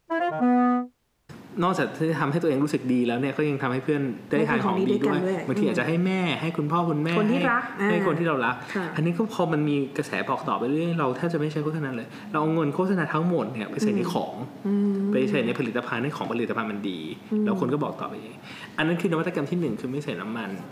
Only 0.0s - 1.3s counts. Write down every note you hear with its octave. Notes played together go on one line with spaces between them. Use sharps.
E4
F4
D#3
B3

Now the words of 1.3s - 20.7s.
นอกจากที่ทำให้ตัวเองรู้สึกดีแล้วเนี่ยก็ยังทำให้เพื่อนได้ทานของดีด้วยบางทีอาจจะให้แม่ให้คุณพ่อคุณแม่คนที่รักให้ให้อ่าคนที่เรารักค่ะอันนี้ก็พอมันมีกระแสบอกต่อไปเรื่อยเราแทบจะไม่ใช้โฆษณาเลย เราเอาเงินโฆษณาทั้งหมดเนี่ยไปใส่ในของไปใส่ในผลิตภัณฑ์ให้ของผลิตภัณฑ์มันดีแล้วคนก็บอกต่อไปเองอันนั้นคือนวัตกรรมที่หนึ่งคือไม่ใส่น้ำมัน